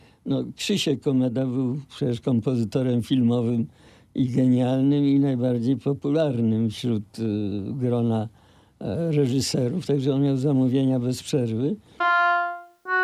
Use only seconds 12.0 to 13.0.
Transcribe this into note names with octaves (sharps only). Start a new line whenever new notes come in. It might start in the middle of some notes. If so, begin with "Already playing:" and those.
Already playing: F4
F#4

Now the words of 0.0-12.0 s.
no Krzysiek Komeda był przecież kompozytorem filmowym i genialnym i najbardziej popularnym wśród y, grona e, reżyserów, także on miał zamówienia bez przerwy.